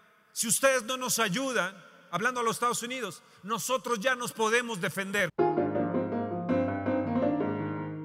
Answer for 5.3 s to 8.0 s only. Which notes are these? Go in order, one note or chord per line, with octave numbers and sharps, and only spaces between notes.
D#3 F4 G#4
G#2 D4 F4
F3 A#3 D4
G#2 C4
G#2 A#3
F3
G2 C4
G2
G2 C4 D#4
D#3 A#3
C4
D#3 A#3 D4
G#2
D#3
D#3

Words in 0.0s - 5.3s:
si ustedes no nos ayudan, hablando a los Estados Unidos, nosotros ya nos podemos defender.